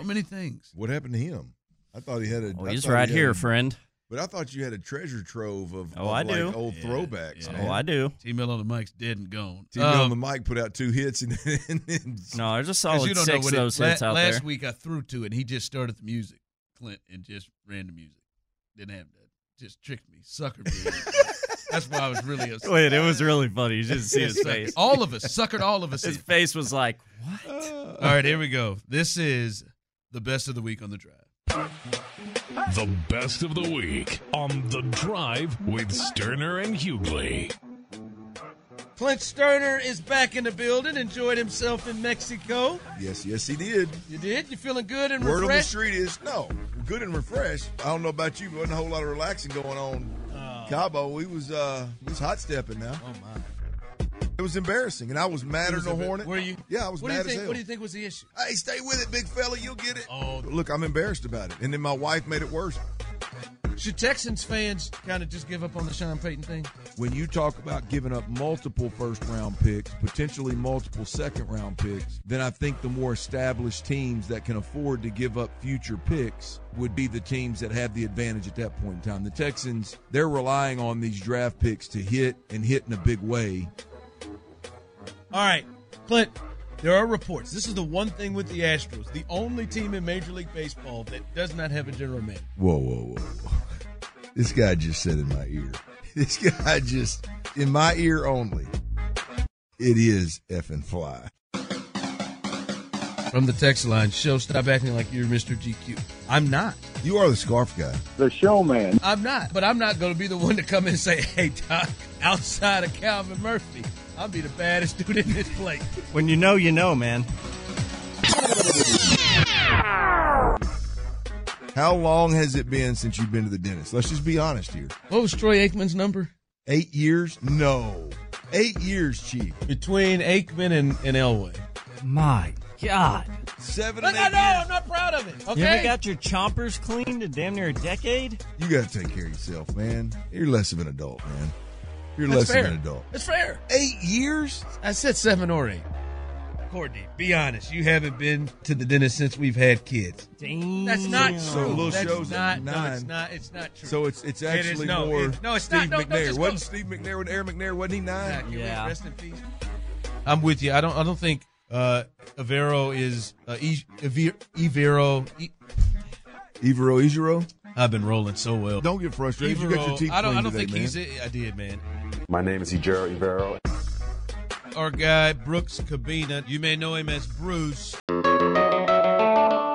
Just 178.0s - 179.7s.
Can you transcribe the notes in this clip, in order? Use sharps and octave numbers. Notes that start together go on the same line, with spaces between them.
F2
F2 C#5
F2
F#3 D#5
F#3
F#3 E5
F#3
A3
D4
D4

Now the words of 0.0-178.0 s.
so many things. What happened to him? I thought he had a. Oh, he's thought he right here, a- friend. But I thought you had a treasure trove of. Oh, of I like do. Old Yeah, throwbacks. yeah. man. Oh, I do. T Mill on the mic's dead and gone. T. Mill on the Um, mic put out two hits and then. and No, there's a 'cause solid you don't know six what of it- those la- hits out last there. week I threw to it. and He just started the music, Clint, and just ran the music. Didn't have that. Just tricked me, sucker me. That's why I was really upset. Wait, it was really funny. You should see his face. All of us suckered all of us. His in. face was like, what? All right, here we go. This is the best of the week on the drive. The best of the week on The Drive with Stoerner and Hughley. Clint Stoerner is back in the building. Enjoyed himself in Mexico. yes, yes, he did. You did? You feeling good and refreshed? Word on the street is no, good and refreshed. I don't know about you, but wasn't a whole lot of relaxing going on. Cabo, we was uh, we was hot stepping now. Oh my! It was embarrassing, and I was madder than a hornet. Were you? Yeah, I was What do mad you as think? hell. What do you think was the issue? Hey, stay with it, big fella. You'll get it. Oh, Look, I'm embarrassed about it, and then my wife made it worse. should Texans fans kind of just give up on the Sean Payton thing? when you talk about giving up multiple first round picks, potentially multiple second round picks, then I think the more established teams that can afford to give up future picks would be the teams that have the advantage at that point in time. The Texans, they're relying on these draft picks to hit and hit in a big way. All right, Clint. There are reports. This is the one thing with the Astros, the only team in Major League Baseball that does not have a general manager. Whoa, whoa, whoa, whoa. This guy just said in my ear. This guy just, in my ear only, it is effing fly. From the text line, show stop acting like you're Mr. GQ. I'm not. You are the scarf guy. the showman. I'm not. But I'm not going to be the one to come in and say, hey, Doc, outside of Calvin Murphy, I'll be the baddest dude in this place. When you know, you know, man. How long has it been since you've been to the dentist? Let's just be honest here. What was Troy Aikman's number? Eight years? No. Eight years, Chief. Between Aikman and, and Elway. My God. Seven Look, and I know. Years. I'm not proud of it. Okay. You ever got your chompers cleaned in damn near a decade? You got to take care of yourself, man. You're less of an adult, man. You're That's less fair. of an adult. That's fair. Eight years? I said seven or eight. Courtney, be honest. You haven't been to the dentist since we've had kids. Damn. That's not So true. little That's shows not, at No, it's not. It's not true. So it's it's It is- actually no, more. it- no, it's Steve not. No, don't McNair. just wasn't Steve McNair when Air McNair wasn't he nine? Zach, you Yeah. Rest in peace. I'm with you. I don't. I don't think uh, Avero is uh, e- Evero. E- Ivero Ijiro. I've been rolling so well. Don't get frustrated. You got your teeth I don't. I don't today, think man. he's. It. I did, man. My name is Ejiro Evero. our guy Brooks Cabina. You may know him as Bruce.